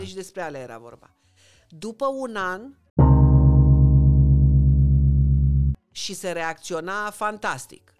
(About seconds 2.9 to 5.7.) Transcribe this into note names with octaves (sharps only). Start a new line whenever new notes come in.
C#2 C3 D#3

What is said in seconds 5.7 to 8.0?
și se reacționa fantastic.